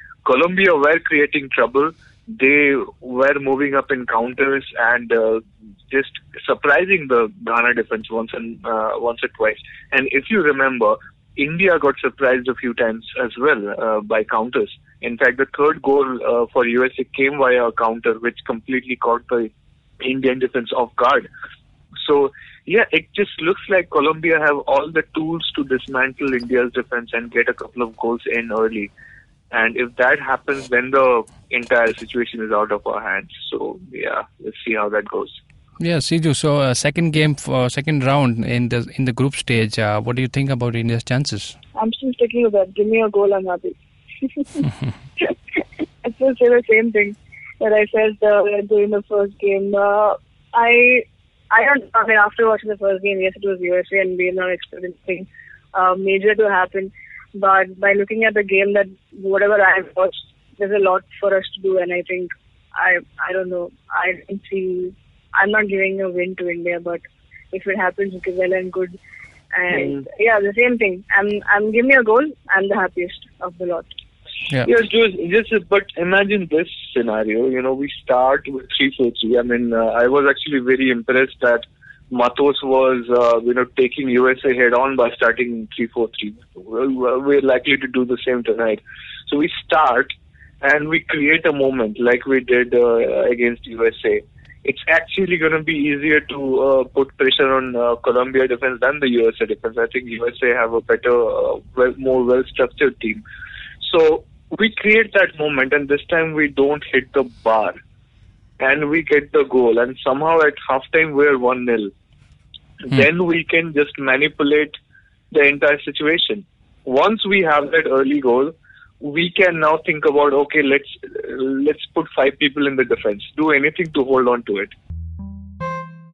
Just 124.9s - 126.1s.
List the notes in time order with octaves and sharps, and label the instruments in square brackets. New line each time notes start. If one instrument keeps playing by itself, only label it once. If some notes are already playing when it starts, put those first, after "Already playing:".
Already playing: [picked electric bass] E2
G3
[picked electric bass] E3 [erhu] C5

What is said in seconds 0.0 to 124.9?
Colombia were creating trouble. They were moving up in counters and uh, just surprising the Ghana defense once and uh, once or twice. And if you remember, India got surprised a few times as well uh, by counters. In fact, the third goal uh, for USA came via a counter, which completely caught the Indian defense off guard. So, yeah, it just looks like Colombia have all the tools to dismantle India's defense and get a couple of goals in early. And if that happens, then the entire situation is out of our hands. So, yeah, let's see how that goes. Yeah, Siju. So, uh, second game, for, second round in the in the group stage. Uh, what do you think about India's chances? I'm still sticking with that. Give me a goal, I'm happy. I still say the same thing that I said uh, during the first game. Uh, I I don't. I mean, after watching the first game, yes, it was USA, and we are not expecting anything uh, major to happen. But by looking at the game, that whatever I've watched, there's a lot for us to do, and I think I I don't know. I don't see. I'm not giving a win to India, but if it happens, okay, well and good. And yeah, the same thing. I'm I'm give me a goal. I'm the happiest of the lot. Yeah. Yes, just, just but imagine this scenario. You know, we start with three four three. I mean, uh, I was actually very impressed that Matos was, uh, you know, taking USA head on by starting three four three. Well, we're likely to do the same tonight. So we start and we create a moment like we did uh, against USA. It's actually going to be easier to uh, put pressure on uh, Colombia defense than the USA defense. I think USA have a better, uh, well, more well-structured team. So we create that moment, and this time we don't hit the bar, and we get the goal, and somehow at halftime we're one 0 hmm. Then we can just manipulate the entire situation. Once we have that early goal, we can now think about okay, let's let's put five people in the defense, do anything to hold on to it,